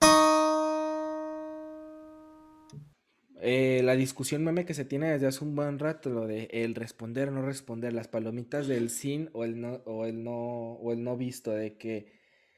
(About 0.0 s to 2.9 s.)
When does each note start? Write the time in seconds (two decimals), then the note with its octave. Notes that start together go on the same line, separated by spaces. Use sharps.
0.02 D#4 C#6 D#6